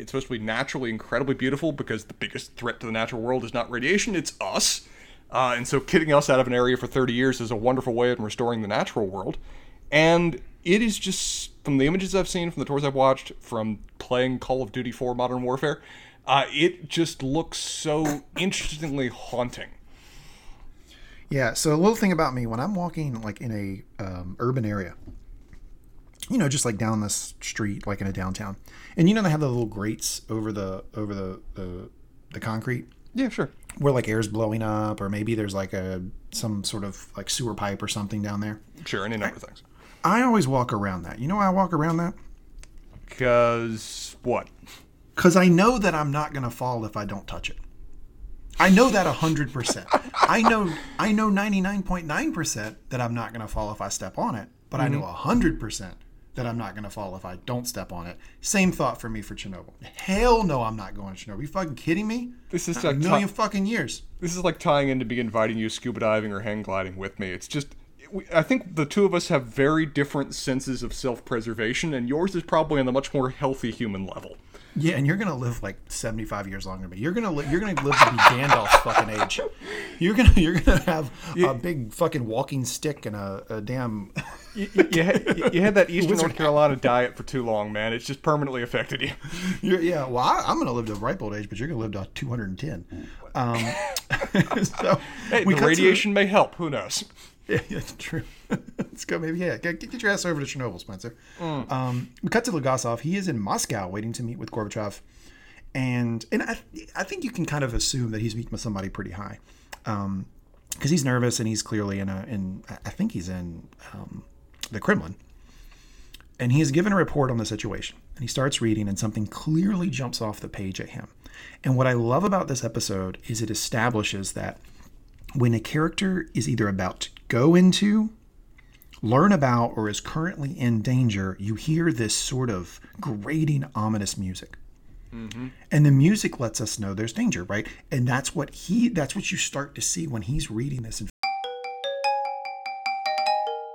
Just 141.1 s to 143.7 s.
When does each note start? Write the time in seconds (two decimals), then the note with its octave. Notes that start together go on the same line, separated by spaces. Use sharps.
141.23 G5
141.44 B4
141.64 G5
141.84 C#5
142.04 C#5 G#5
142.25 G5
142.45 G5
142.66 G5
142.86 G5
143.06 D#5 G5
143.18 G5
143.26 D#5 G#5
143.47 A#4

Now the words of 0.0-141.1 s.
It's supposed to be naturally incredibly beautiful because the biggest threat to the natural world is not radiation, it's us. Uh, and so getting us out of an area for 30 years is a wonderful way of restoring the natural world. And it is just from the images I've seen, from the tours I've watched, from playing Call of Duty 4 Modern Warfare, uh, it just looks so interestingly haunting. Yeah. So a little thing about me when I'm walking like in a um, urban area, you know, just like down this street, like in a downtown. And you know they have the little grates over the over the the, the concrete. Yeah, sure. Where like air's blowing up, or maybe there's like a some sort of like sewer pipe or something down there. Sure, any number I, of things. I always walk around that. You know why I walk around that? Because what? Because I know that I'm not gonna fall if I don't touch it. I know that hundred percent. I know I know ninety nine point nine percent that I'm not gonna fall if I step on it but I know mm-hmm. 100% that I'm not going to fall if I don't step on it. Same thought for me for Chernobyl. Hell no, I'm not going to Chernobyl. Are you fucking kidding me? This is Not a like million ti- fucking years. This is like tying in to be inviting you scuba diving or hang gliding with me. It's just, I think the two of us have very different senses of self preservation, and yours is probably on the much more healthy human level. Yeah, and you're gonna live like 75 years longer than me. You're gonna li- you're gonna live to be Gandalf's fucking age. You're gonna you're gonna have a big fucking walking stick and a, a damn. You, you, had, you had that Eastern North Carolina diet for too long, man. It's just permanently affected you. You're, yeah, well, I, I'm gonna live to a ripe old age, but you're gonna live to 210. Um, so Hey, the cut to- radiation may help. Who knows? Yeah, yeah, true. Let's go. Maybe yeah. Get, get your ass over to Chernobyl, Spencer. Um, we cut to Legasov. He is in Moscow, waiting to meet with Gorbachev, and and I, I think you can kind of assume that he's meeting with somebody pretty high, because he's nervous and he's clearly in a in I think he's in um, the Kremlin, and he is given a report on the situation. And he starts reading, and something clearly jumps off the page at him. And what I love about this episode is it establishes that when a character is either about to go into, learn about, or is currently in danger, you hear this sort of grating, ominous music. Mm-hmm. And the music lets us know there's danger, right? And that's what he that's what you start to see when he's reading this and